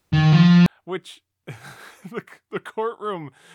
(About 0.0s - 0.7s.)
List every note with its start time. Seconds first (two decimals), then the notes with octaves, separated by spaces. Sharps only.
0.13 D#3
0.32 F3